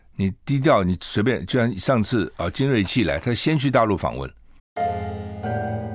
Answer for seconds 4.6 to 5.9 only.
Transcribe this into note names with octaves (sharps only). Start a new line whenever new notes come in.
F2 G#2 A4 D#5 F5
D2 A2 G4 A#4 F#5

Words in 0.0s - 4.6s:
你低调，你随便，就像上次啊，金瑞气来，他先去大陆访问，